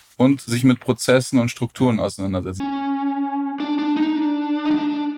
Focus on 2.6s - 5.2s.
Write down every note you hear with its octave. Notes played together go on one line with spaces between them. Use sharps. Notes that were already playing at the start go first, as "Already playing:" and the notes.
Already playing: C#4
D4
D4
D#4
D4
D#4
D4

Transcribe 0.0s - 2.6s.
und sich mit Prozessen und Strukturen auseinandersetzen.